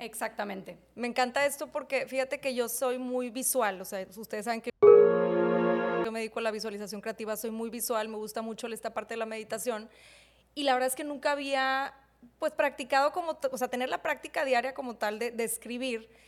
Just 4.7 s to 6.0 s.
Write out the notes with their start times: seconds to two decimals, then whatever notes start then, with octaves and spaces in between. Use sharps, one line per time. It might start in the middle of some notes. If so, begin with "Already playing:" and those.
4.83 G#4
4.87 F3 A#3 F4 A#4 C#5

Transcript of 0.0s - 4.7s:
Exactamente. Me encanta esto porque fíjate que yo soy muy visual, o sea, ustedes saben que